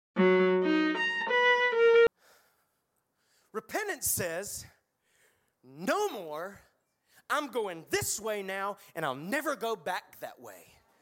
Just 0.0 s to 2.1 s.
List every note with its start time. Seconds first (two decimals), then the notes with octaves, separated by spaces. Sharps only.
0.17 F#3
0.63 D#4
0.98 A#5
1.30 B4
1.75 A#4